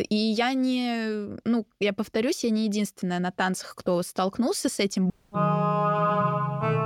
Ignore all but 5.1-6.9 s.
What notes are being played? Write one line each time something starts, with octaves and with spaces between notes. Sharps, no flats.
D#3 F#3 G#3
E3
F#3
C#3 E3
B2 D#3 A3